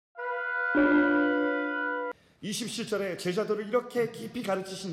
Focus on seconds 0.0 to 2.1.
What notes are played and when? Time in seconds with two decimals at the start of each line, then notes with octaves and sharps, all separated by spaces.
0.18 B4 F5
0.75 D4 F4 C#5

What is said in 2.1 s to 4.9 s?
27절에 제자들을 이렇게 깊이 가르치신